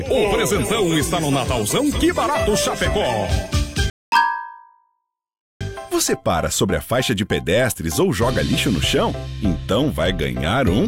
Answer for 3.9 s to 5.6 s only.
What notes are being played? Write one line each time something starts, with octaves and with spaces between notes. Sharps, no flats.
A#5 B5 D6 G6 G#6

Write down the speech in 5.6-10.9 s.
Você para sobre a faixa de pedestres ou joga lixo no chão? Então vai ganhar um.